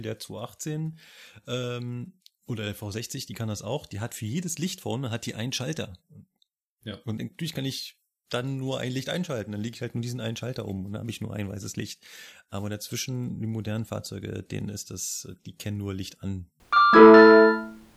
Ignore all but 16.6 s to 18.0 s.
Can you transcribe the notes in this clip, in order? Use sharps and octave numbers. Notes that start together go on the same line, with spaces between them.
D6 F6
A3 E4 A4 E6 G#6
F6 A6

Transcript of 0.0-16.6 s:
der 218 ähm, oder der V60, die kann das auch. Die hat für jedes Licht vorne hat die einen Schalter. Ja. Und natürlich kann ich dann nur ein Licht einschalten. Dann lege ich halt nur diesen einen Schalter um und dann habe ich nur ein weißes Licht. Aber dazwischen, die modernen Fahrzeuge, denen ist das, die kennen nur Licht an.